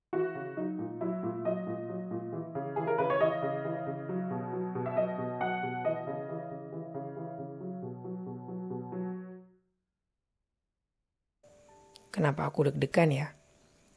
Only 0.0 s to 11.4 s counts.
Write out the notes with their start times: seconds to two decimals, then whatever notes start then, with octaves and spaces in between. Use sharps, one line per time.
0.13 E3 F#4
0.35 C#3
0.57 F#3 D#4
0.79 A#2
1.01 F#3 E4
1.23 A#2
1.45 F#3 D#5
1.67 A#2
1.89 F#3
2.11 A#2
2.33 E3
2.55 C#3
2.76 E3 G#4
2.87 A#4
2.98 C#3 B4
3.10 C#5
3.20 E3 D#5
3.42 C#3
3.65 E3
3.86 C#3
4.09 F#3
4.31 B2
4.53 F#3
4.75 B2
4.86 E5
4.96 F#3 D#5
5.18 B2
5.40 F#3 F#5
5.63 B2
5.85 E3 D#5
6.07 C#3
6.29 E3
6.51 C#3
6.72 E3
6.94 C#3
7.17 E3
7.38 C#3
7.60 F#3
7.82 B2
8.04 F#3
8.26 B2
8.48 F#3
8.70 B2
8.92 F#3